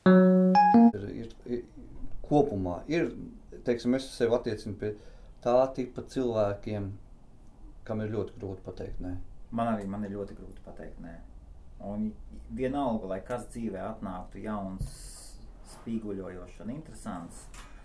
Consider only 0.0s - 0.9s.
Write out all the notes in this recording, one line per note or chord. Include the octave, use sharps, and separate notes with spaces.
F#3
G#5
A#3